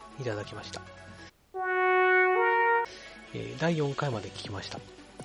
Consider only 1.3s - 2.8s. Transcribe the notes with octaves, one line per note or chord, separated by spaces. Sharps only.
F#4
A#4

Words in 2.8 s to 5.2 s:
えー第4回まで聞きました。